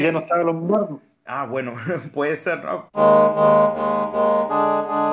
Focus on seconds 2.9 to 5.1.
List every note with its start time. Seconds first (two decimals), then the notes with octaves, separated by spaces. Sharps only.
2.96 D#2 D#3 G#3
3.35 D#2 D#3 G#3
3.73 D#2 D#3 G#3
4.12 D#2 D#3 G#3
4.49 D3 G#3 D4 G#4
4.88 D3 G#3 D4 G#4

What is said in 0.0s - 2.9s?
ya no estaba los muertos. Ah, bueno, puede ser, ¿no?